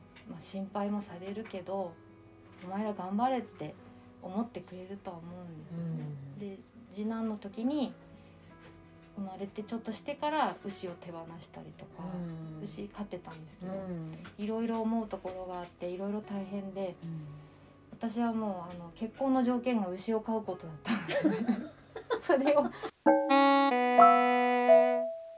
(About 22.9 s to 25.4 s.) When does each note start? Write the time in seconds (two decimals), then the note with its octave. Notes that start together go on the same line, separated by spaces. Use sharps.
23.06 D#4 C#5 G5
23.30 C#4
23.71 B3
23.98 F5 C#6 E6
24.68 E5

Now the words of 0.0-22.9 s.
まあ、心配もされるけどお前ら頑張れって思ってくれるとは思うんですよね。うん、で次男の時に生まれてちょっとしてから牛を手放したりとか、うん、牛飼ってたんですけど、いろいろ思うところがあっていろいろ大変で、うん、私はもうあの結婚の条件が牛を飼うことだった。それを